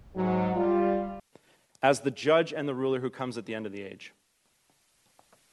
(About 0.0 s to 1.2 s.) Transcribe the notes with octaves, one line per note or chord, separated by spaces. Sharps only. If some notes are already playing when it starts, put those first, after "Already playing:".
G#2 F#3
G3 F4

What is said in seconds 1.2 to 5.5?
as the judge and the ruler who comes at the end of the age.